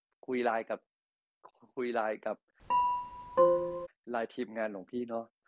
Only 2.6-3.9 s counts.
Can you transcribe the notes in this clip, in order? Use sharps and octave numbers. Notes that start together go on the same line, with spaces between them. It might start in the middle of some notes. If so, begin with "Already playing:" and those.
B5
F4 C5 C6